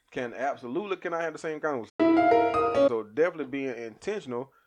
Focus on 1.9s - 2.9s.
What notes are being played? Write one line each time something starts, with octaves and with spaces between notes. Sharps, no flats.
E4
F5
A#4
D#6
C#4